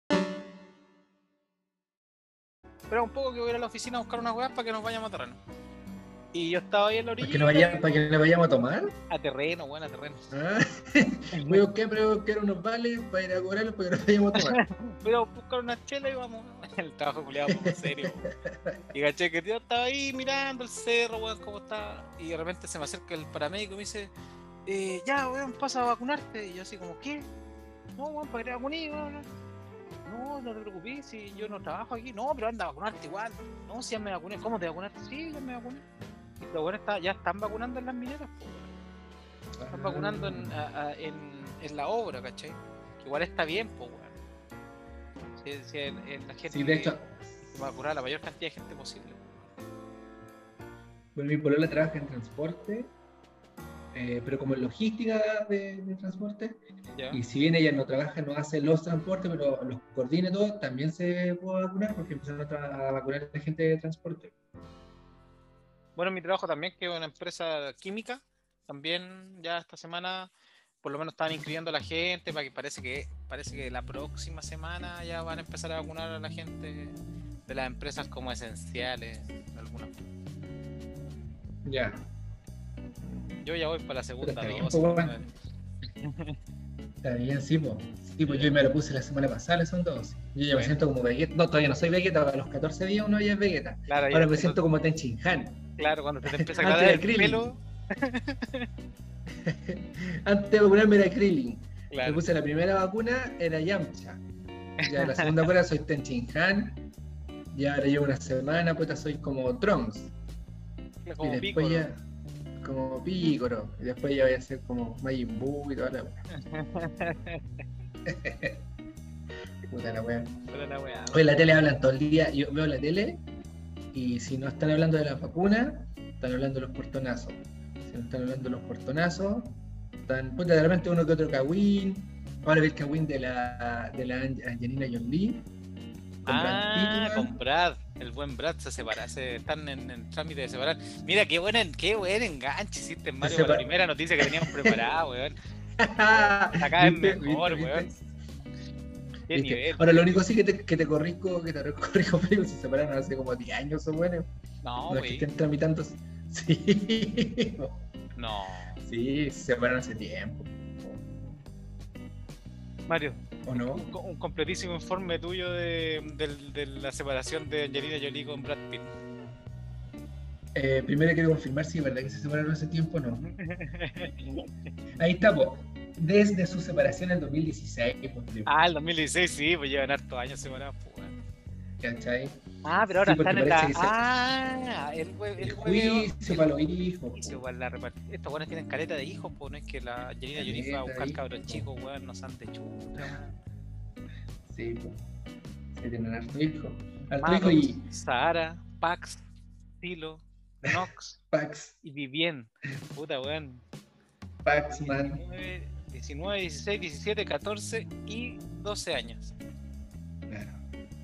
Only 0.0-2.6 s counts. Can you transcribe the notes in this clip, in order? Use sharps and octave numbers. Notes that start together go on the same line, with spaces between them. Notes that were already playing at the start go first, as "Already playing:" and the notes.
F#3 G3 D4